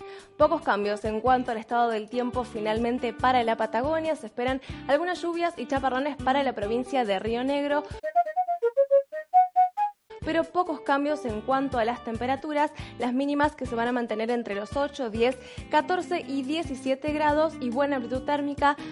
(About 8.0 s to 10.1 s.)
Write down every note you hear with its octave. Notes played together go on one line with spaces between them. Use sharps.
D#5
F5
D#5
F#5
F5
A#4
C#5
C#5
D#5
F#5
F#5
G#5